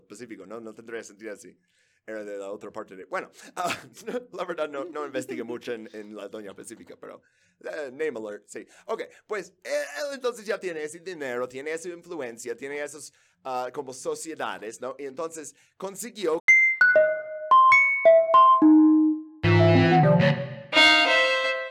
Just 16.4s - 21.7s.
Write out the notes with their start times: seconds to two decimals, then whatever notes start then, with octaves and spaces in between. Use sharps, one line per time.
16.48 C7
16.81 F#6
16.96 D#5
17.51 C6
17.72 C#7
18.05 E5
18.34 C6
18.62 D#4
19.44 G#2 E3 F4
19.59 E5
19.75 C4
19.92 F#5
20.03 C3 F3 D5
20.20 D2 C#5
20.73 D#4 F5
21.07 C5 E5